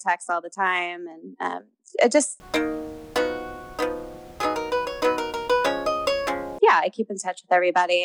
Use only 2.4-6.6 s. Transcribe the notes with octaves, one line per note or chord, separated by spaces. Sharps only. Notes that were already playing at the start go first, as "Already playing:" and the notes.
Already playing: F#4
D#3 A#3 D#4
F3 B3 D#4 F#4
F3 B3 D#4
F#3 B3 D#4 G#4
A#4
B4
C#5
F#3 B3 D#4 B4
A#4
A#4
B4
F3 G#3 C#4 C#5
D#5
C#5
F3 G#3 C#4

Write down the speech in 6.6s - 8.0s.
yeah, I keep in touch with everybody,